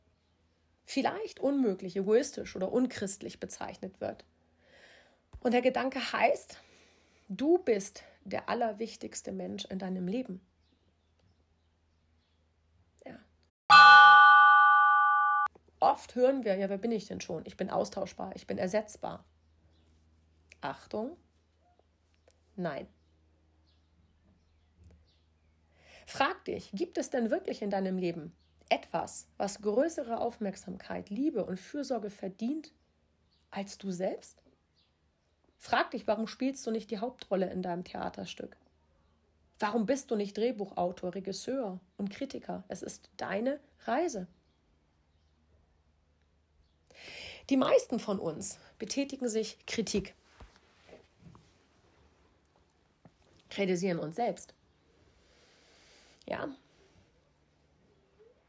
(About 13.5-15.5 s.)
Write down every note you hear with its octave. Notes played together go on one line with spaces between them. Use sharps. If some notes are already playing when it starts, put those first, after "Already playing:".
G#5 D6 D#6 F#6 E7 G7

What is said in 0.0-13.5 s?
vielleicht unmöglich, egoistisch oder unchristlich bezeichnet wird. Und der Gedanke heißt, du bist der allerwichtigste Mensch in deinem Leben. Ja.